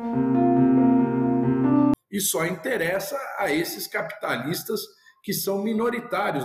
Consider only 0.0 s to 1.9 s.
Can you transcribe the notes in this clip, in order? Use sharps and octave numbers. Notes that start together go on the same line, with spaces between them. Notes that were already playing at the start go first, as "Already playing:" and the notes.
Already playing: A#3
C3
F4
C3
A#3
C3
F4
C3
D4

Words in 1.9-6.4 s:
e só interessa a esses capitalistas que são minoritários